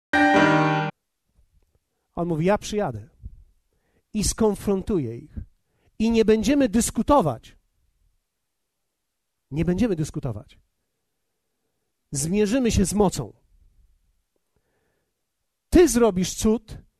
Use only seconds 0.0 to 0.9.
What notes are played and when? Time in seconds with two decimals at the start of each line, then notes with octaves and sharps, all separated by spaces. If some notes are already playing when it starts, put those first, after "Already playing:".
0.13 D4 G5 G6 A#6
0.34 D#3 G3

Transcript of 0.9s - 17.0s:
On mówi: Ja przyjadę i skonfrontuję ich. I nie będziemy dyskutować. Nie będziemy dyskutować. Zmierzymy się z mocą. Ty zrobisz cud